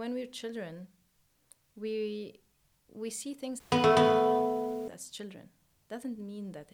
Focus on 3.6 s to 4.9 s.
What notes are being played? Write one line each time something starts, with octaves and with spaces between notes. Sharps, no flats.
B3
A3
B3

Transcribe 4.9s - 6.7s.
as children. Doesn't mean that